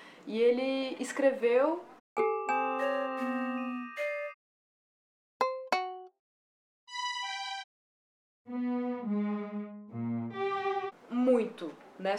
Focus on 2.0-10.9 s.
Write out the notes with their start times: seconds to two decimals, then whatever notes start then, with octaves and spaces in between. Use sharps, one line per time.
2.17 G4 A4 G#5 D6
2.49 C4 G#5 D#6 G6 E7
2.80 C#5 A#6 F7
3.18 B3
3.57 D#7
3.97 D5 C7 D#7
5.41 C5
5.72 F#4
6.86 B5
7.21 G5
8.49 B3
9.07 G#3
9.91 A#2
10.34 G4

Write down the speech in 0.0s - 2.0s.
e ele escreveu